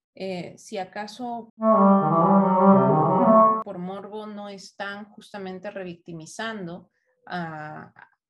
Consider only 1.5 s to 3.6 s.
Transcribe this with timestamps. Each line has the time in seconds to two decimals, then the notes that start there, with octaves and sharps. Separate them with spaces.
1.60 A3
1.76 G3
2.02 D#3
2.09 E3
2.25 G3
2.41 F#3
2.58 G3
2.75 C3
2.90 D#3
3.02 E3
3.08 F#3
3.19 B3
3.24 A3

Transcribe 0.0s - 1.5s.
eh, si acaso